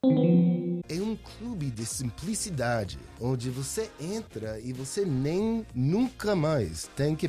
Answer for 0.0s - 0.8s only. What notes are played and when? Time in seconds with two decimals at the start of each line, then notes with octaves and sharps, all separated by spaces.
0.04 C4
0.10 D#3
0.17 B3
0.23 F3